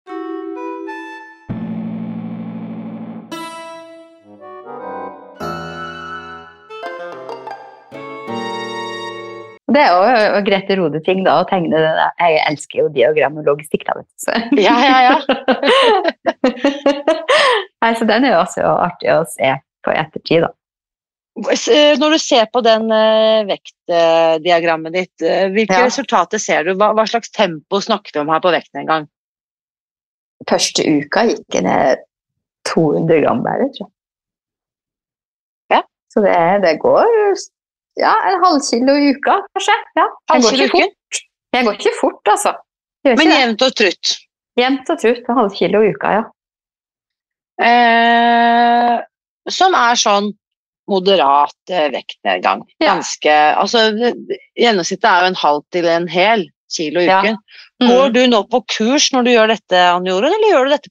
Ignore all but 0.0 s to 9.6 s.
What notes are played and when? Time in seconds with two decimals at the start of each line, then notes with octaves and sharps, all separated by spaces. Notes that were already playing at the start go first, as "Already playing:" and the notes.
0.07 E4 F#4 G4
0.56 B4
0.88 A5
1.49 A#2 F3 A3 A#3
3.32 E4
4.19 G#2
4.40 F#4 D5
4.65 D3 B3 G4 G#4 A#4
4.79 F#2 G3 D#4 B4 C5 F#5
5.40 E2 F4 D#5 E6 F#6
6.69 A4
6.83 F4 C5 F5
6.98 F3
7.12 C3 E3
7.29 A#4 A#5
7.47 G5 A5
7.92 C#3 E4 A4 C#5
8.27 A#2 G3 A#5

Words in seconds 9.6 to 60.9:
Det er jo Grete Rode-ting, da, å tegne det der. Jeg elsker jo diagram og logistikk, da, vet du. Så. Ja, ja, ja. Nei, så den er jo også artig å se på ettertid, da. Eh, Når du ser på den eh, vektdiagrammet ditt, hvilke Ja. resultater ser du? Hva, hva slags tempo snakker vi om her på vekten en gang? Første uka gikk jeg ned 200 gram bare, tror jeg. Ja. Så det, det går ja, en halv kilo i uka, kanskje. Ja, jeg går ikke fort. Jeg går ikke fort, altså. Men jevnt og trutt. Jevnt og trutt. En halv kilo i uka, ja. Eh, som er sånn moderat eh, vektnedgang. Ja. Ganske Altså, gjennomsnittet er jo en halv til en hel kilo i Ja. uken. Mm. Går du nå på kurs når du gjør dette, Anne Jorunn, eller gjør du dette